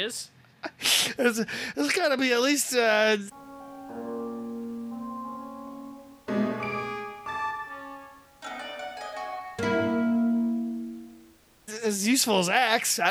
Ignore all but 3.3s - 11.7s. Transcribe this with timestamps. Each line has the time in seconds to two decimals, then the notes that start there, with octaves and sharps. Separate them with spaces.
3.31 C#4
3.60 G5
3.89 A#2
4.04 D6
4.91 C4
5.24 C#4
5.67 C#6
6.28 B2 G#3 A3 D4
6.60 G#4 D6 D7
7.26 A5 D6 A6
7.68 C#4
8.42 B3 C4 D#4
8.59 D5
8.79 F#5
8.97 D#5 G#5
9.16 F#4
9.59 A#3 E4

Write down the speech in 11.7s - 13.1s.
as useful as Ax. I